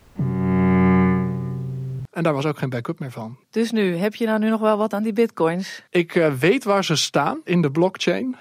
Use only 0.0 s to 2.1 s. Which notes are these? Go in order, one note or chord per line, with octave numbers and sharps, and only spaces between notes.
F#2 C3